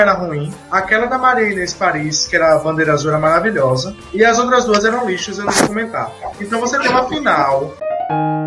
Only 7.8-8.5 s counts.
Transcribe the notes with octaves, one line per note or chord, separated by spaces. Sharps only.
D#5
F5
F#5
D#3 G#5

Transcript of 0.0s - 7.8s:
era ruim. Aquela da Maria Inês Paris, que era a bandeira azul, era maravilhosa. E as outras duas eram lixos, eu não vou comentar. Então você tem uma final